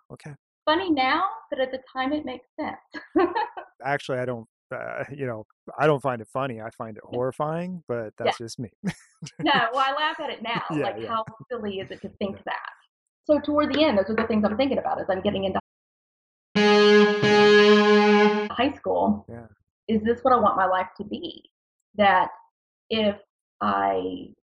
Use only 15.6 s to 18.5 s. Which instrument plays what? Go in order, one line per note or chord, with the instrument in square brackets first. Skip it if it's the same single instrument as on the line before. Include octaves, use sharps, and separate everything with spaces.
[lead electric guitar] G#3
G#3